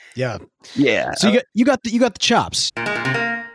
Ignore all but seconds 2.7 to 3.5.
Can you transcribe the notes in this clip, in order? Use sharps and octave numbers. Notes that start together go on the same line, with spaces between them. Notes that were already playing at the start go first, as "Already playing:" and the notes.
A#2
G#3
A#2
C3
A#3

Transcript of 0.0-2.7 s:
Yeah. yeah. So you got you got the you got the chops.